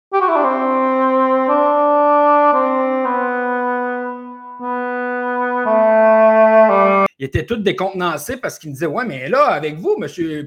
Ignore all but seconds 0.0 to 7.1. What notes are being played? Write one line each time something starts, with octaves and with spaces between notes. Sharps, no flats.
G4
F#4
E4
D4
C4
D4
C4
B3
B3
A3
G3